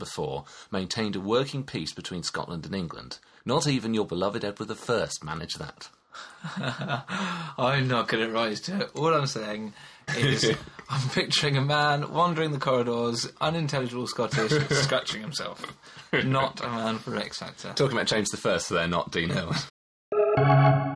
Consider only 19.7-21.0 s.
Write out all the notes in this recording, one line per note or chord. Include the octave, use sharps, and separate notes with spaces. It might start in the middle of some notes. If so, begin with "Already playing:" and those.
G#4 D#5 E5
C#3 E5 F#5 G#5 C#6